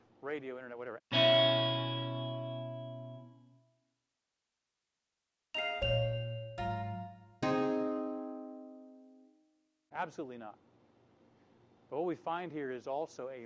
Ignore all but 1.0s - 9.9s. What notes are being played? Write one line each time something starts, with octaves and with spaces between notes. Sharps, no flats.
B2 C#4 E4
D#4 G#4 F5 C7 F7
A#2 C#5 G5 F7
G#2 F#3 F4 A#5
C4 D#4 G#4